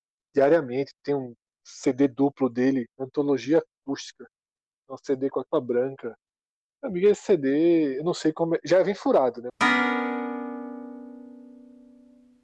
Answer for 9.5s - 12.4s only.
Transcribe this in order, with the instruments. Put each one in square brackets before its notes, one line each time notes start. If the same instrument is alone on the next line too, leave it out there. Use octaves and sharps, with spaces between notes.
[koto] B3 C#4 D4 A#4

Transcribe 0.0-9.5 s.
diariamente. Tem um CD duplo dele, Antologia Acústica. É um CD com a capa branca. Amiga, esse CD, eu não sei como é, já vem furado, né?